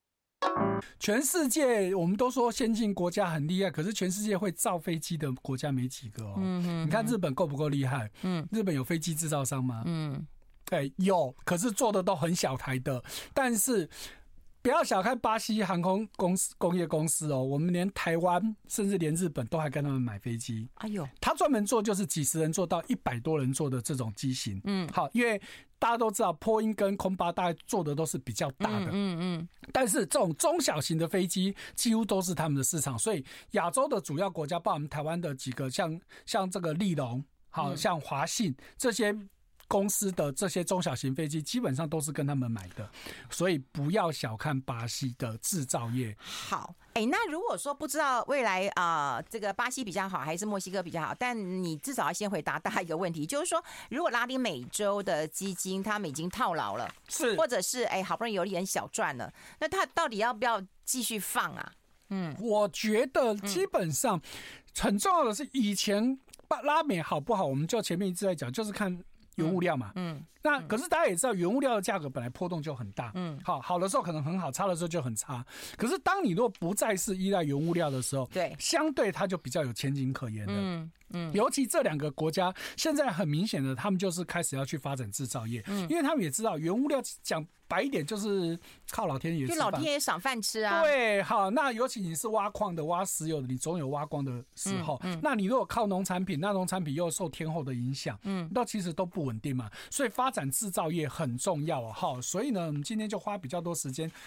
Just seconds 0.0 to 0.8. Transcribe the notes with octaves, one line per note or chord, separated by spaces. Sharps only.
E4 F#4 C#5
A1 G3